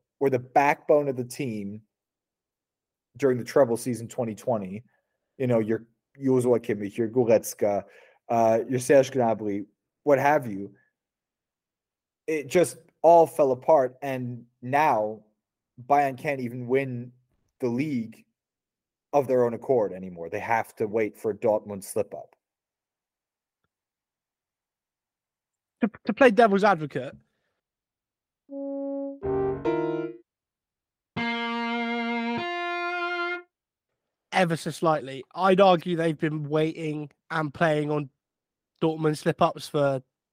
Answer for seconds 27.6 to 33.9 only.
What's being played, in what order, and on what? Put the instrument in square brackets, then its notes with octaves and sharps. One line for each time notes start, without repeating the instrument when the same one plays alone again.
[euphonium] C#4
[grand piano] F#1 C#2 [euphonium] G4
[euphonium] D#3 [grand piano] E4 F4 A#4
[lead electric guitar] A#3
F4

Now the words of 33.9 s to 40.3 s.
ever so slightly, I'd argue they've been waiting and playing on Dortmund slip ups for